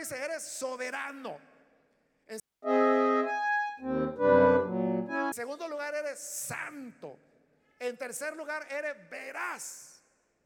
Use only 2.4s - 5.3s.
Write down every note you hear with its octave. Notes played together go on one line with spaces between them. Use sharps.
C4 G#4 D#5 E5
G#5
D#2 C4
F#2 C3 G3 D4 B4
A#2 F#3
C#4 E4 G#5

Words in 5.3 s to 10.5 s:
segundo lugar, eres santo. En tercer lugar, eres veraz.